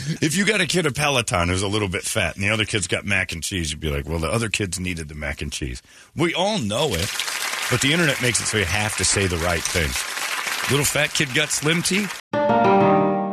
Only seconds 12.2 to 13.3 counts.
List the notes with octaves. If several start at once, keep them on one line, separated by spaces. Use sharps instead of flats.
D4
A#3
G3
D#3